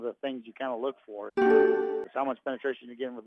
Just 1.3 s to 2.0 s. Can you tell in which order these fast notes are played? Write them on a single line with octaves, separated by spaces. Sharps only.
G4 F#4 D4 A4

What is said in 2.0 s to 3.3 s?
is how much penetration you're getting with